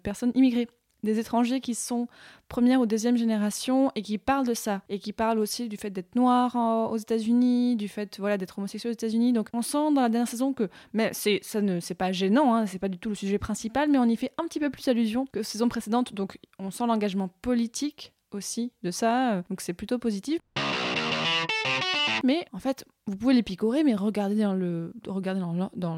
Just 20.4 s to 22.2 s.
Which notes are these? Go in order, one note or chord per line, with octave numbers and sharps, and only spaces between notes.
C#2
B1
B1
D#2
D#2
E3
A4
C3
F#4
D4
A2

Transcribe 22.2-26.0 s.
Mais en fait, vous pouvez les picorer, mais regardez dans le regardez dans l'or- dans